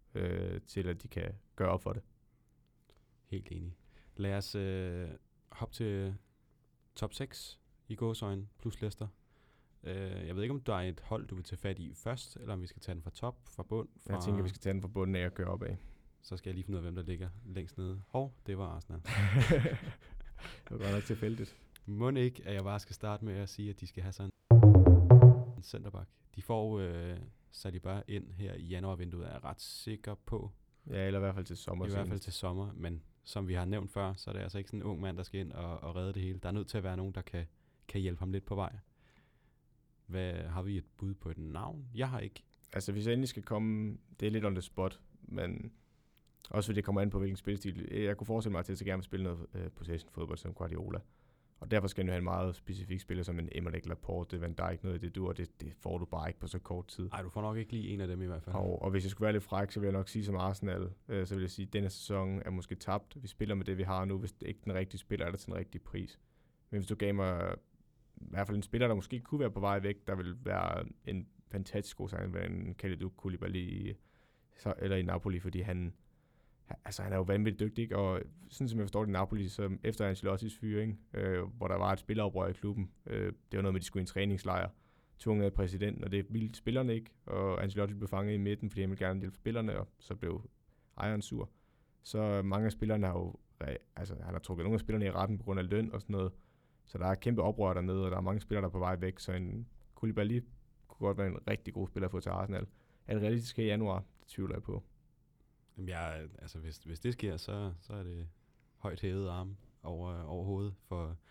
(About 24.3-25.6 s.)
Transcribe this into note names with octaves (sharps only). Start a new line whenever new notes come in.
A#2
G#2
F#2
F2
B2
B2